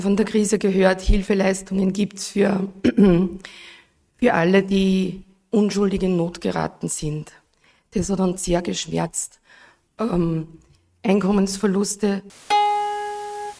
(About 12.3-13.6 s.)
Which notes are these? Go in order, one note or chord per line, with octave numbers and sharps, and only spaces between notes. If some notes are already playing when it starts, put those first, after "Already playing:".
G#4